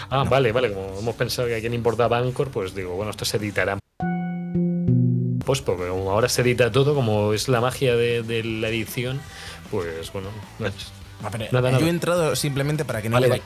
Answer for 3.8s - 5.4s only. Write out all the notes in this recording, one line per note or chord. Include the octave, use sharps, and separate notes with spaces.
F3 F#5
F3
B2